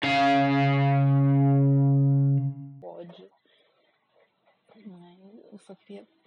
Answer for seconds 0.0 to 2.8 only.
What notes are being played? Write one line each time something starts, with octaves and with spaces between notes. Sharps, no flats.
C#3 F5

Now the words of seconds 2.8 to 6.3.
ódio. Mas eu só queria.